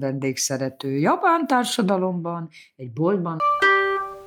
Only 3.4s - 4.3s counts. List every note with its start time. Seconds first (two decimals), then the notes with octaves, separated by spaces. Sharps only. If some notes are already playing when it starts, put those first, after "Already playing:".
Already playing: D5
3.62 G4